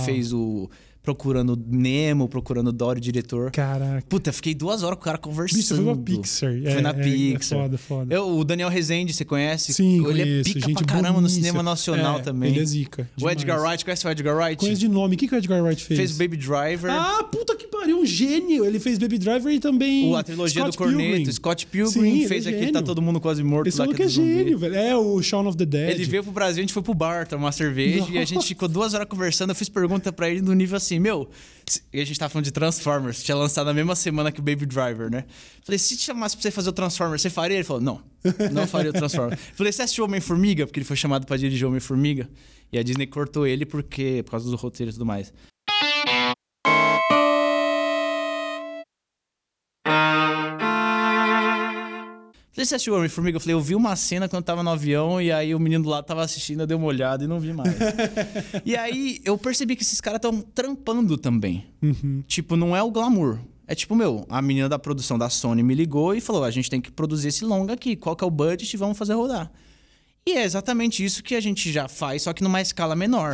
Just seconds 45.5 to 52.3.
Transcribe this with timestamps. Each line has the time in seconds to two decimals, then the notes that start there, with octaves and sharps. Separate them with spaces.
45.69 G#4
45.82 D4
46.07 B2
46.65 D#3 A3 C#4 E5 C6 C#7
47.10 D4 D#5
49.85 D#3 D#4
50.59 A3 F4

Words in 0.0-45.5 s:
fez o Procurando Nemo, Procurando Dory, diretor. Caraca. Puta, fiquei duas horas com o cara conversando. Bicho, você foi pra Pixar. Fui É, na é- é Pixar. foda, foda. Eu, o Daniel Rezende, você conhece? Sim, Ele é conheço. pica gente pra caramba no boníssima. cinema nacional É, também. Ele é zica. O. Edgar Wright, conhece o Edgar Wright? Conheço de nome. O que, que o Edgar Wright fez? Fez Baby Driver. Ah, puta que um gênio. Ele fez Baby Driver e também. O- a trilogia Scott do Corneto, Pilgrim. Scott Pilgrim Sim, fez é aquele. Tá Todo Mundo Quase Morto Esse lá maluco é zumbi. gênio, velho. É o Shaun of the Dead. Ele veio pro Brasil, a gente foi pro bar tomar cerveja e a gente ficou duas horas conversando. Eu fiz pergunta pra ele no nível assim: Meu, e a gente tava falando de Transformers, tinha lançado na mesma semana que o Baby Driver, né? Falei: Se te chamasse pra você fazer o Transformers, você faria? Ele falou: Não, não faria o Transformers. Falei: Você assistiu Homem-Formiga? Porque ele foi chamado pra dirigir Homem-Formiga. E a Disney cortou ele porque, por causa do roteiro e tudo mais.